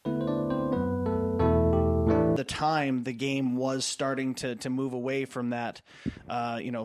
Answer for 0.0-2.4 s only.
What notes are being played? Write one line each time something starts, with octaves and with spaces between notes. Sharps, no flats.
D3 A3 B3 E4 B4
C5
D4 D5
C4 C5
F#2 F#3 B3 B4
A3 A4
E2 B2 A3 E4 A4
G4
A2 E3 A3 D4